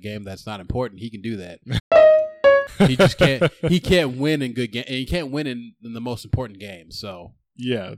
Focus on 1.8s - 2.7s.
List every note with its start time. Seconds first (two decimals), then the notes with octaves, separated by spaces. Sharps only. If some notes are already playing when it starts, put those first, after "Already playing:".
1.92 E5
1.96 D#5
2.44 C#5